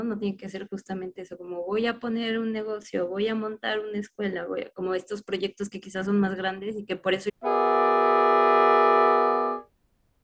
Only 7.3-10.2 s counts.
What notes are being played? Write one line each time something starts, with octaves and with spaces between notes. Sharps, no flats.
B3 F#4 G#4 A#4 D5 E5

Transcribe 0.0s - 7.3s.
No tiene que ser justamente eso, como voy a poner un negocio, voy a montar una escuela, voy como estos proyectos que quizás son más grandes y que por eso